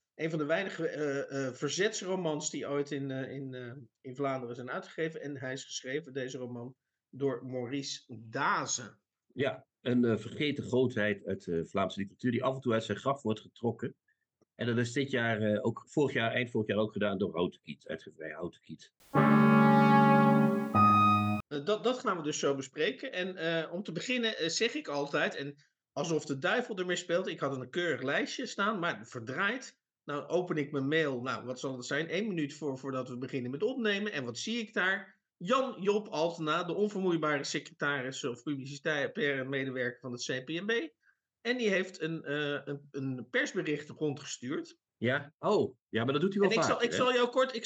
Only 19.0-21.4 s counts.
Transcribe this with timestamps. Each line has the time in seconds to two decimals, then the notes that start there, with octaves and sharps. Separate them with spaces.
19.15 D3 G3 A3 C#4
20.75 G#2 D#6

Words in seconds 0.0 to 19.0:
een van de weinige verzetsromans die ooit in, in, in Vlaanderen zijn uitgegeven. En hij is geschreven, deze roman, door Maurice Daze. Ja, een eh, vergeten grootheid uit de Vlaamse literatuur die af en toe uit zijn graf wordt getrokken. En dat is dit jaar eh, ook, vorig jaar, eind vorig jaar ook gedaan door Houtenkiet, uitgevrij Houtenkiet.